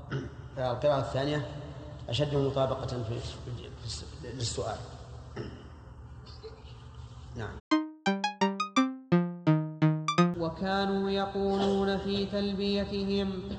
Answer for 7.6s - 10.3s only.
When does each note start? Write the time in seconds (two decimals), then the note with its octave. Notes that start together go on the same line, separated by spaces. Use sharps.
7.71 D#4 C6
8.06 G3 G5
8.24 G#5
8.41 G3 A#5
8.60 D#6
8.76 C4 D6
9.12 F3
9.47 D#3
9.82 D#3
10.08 D6
10.18 F3 D#6